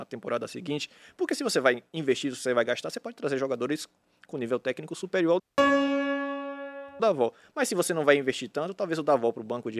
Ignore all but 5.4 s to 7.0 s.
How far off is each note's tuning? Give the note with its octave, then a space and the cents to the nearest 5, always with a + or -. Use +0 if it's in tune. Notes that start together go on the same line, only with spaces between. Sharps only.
C#4 +0 C#5 +20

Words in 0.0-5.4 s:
temporada seguinte? Porque se você vai investir, se você vai gastar, você pode trazer jogadores com nível técnico superior ao